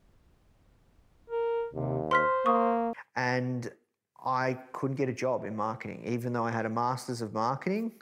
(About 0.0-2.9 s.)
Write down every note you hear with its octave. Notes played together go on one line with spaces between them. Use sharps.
A#4
D#2 C3
C5 C6 F6 B6
A#3 C#6 D#6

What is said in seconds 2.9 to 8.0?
And I couldn't get a job in marketing, even though I had a master's of marketing.